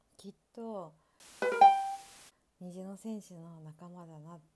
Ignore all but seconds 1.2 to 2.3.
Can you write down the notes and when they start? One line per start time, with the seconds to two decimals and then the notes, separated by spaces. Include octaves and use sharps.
1.42 B4
1.52 A#4
1.61 G5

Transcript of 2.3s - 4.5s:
虹の戦士の仲間だなっ